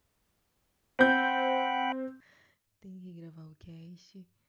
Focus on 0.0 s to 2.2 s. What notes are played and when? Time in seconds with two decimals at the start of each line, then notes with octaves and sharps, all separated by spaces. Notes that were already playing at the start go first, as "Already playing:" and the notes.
0.99 C4 F#5 G5 B5 G6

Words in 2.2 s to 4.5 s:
tenho que gravar o cast,